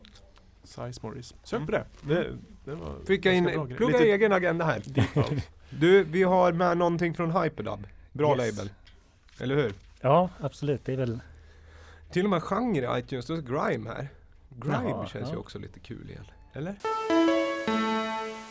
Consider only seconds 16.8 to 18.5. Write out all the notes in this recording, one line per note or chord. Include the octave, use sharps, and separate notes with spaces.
A4
E4
C#5
A3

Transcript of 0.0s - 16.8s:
Sizemorism. Sök på det. det, det var Fick jag in, plugga Lite egen agenda här. Du, vi har med någonting från Hyperdub. Bra Yes. label. Eller hur? Ja, absolut. Det är väl... Till och med genre i iTunes, det är grime här. Grime Jaha, känns ju ja. också lite kul igen. Eller?